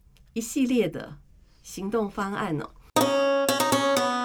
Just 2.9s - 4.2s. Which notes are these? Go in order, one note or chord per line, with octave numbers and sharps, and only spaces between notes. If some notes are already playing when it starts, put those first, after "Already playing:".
D#4
C#4
C#4
D#4
C#4
B3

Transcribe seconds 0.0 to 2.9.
一系列的行动方案呢。